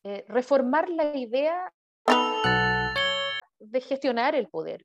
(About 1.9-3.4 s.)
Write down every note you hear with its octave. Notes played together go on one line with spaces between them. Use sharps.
B3 D#4 A4 B4 E6 F7
B1 F#5 E6 F#6 A6
C#5 G#6 C#7 G7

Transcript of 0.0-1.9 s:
reformar la idea